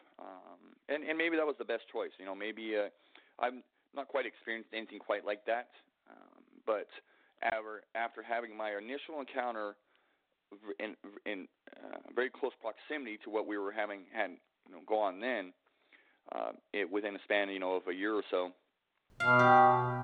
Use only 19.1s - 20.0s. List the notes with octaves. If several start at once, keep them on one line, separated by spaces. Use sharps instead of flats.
B2 F5
G4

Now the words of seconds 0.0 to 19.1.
Um, and and maybe that was the best choice. You know, maybe uh, I'm not quite experienced anything quite like that, um, but after after having my initial encounter in in uh, very close proximity to what we were having had you know go on then uh, it, within a span, you know, of a year or so,